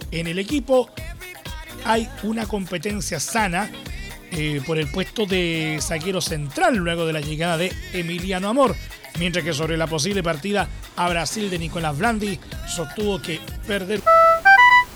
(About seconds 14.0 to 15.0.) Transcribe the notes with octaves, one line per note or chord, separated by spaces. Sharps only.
E5
G5
B5
B5